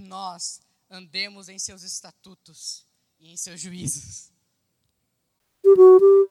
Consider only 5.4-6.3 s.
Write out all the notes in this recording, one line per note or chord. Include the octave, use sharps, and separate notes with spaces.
G4
F#4
G4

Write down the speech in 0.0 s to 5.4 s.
nós andemos em seus estatutos e em seus juízos.